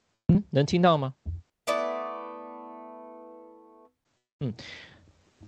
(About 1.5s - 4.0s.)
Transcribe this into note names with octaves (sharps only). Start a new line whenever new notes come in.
A3 B3 E4 D5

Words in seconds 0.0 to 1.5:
嗯，能听到吗？